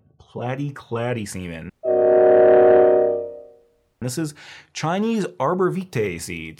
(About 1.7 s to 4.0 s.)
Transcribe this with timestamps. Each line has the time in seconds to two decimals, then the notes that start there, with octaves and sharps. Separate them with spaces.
1.86 G2 C4 F#4 A#4 D5 D#5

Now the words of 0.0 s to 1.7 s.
Platty Claddy semen.